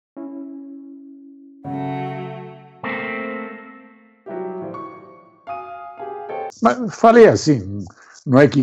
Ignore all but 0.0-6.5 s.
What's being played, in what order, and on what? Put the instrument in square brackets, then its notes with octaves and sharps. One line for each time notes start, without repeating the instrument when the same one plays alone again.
[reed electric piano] C#4 E4
[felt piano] C#3 [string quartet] F#3 A3 [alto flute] F#5
[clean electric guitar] A3 A#3 C4
[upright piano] F#3 G3 E4 G4
A2 F3 C5 D5
C#6
F5 G#5 D#6 D#7
G4 G#4 F5
A4 C5 C#5 D#5 G5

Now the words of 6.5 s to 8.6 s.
Mas falei assim, não é que